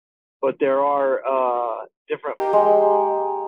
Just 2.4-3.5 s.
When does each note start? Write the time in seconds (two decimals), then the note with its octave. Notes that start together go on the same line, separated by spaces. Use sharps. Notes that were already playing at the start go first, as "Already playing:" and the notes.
Already playing: A#3 D#4 G4
2.53 G#3